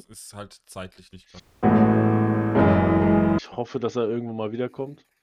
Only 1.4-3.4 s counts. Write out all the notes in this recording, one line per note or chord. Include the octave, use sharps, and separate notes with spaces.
A1 A2 G#3 A3 B3 F#4
F#1 F#2 E3 G#3
G#3